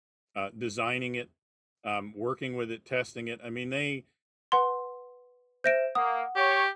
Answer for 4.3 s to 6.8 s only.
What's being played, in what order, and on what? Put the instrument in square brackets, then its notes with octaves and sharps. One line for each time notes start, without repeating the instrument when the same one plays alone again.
[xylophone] B4 F#5 C6
[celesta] C5 E5 E7 [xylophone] G6 A#6 D7
[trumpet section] A#3 [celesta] F#5 [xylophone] D#6
[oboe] G4 [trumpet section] C#5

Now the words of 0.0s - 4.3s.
uh, designing it, um, working with it, testing it. I mean, they